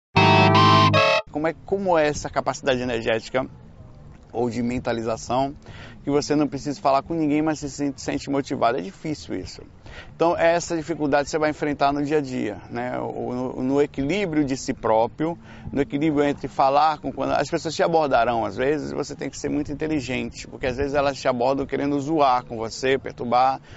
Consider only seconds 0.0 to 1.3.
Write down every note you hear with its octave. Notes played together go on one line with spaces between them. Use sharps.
G#2 D#3 F#3 A3 E4 G4
E3 C4
A4 C#5 D#5 E5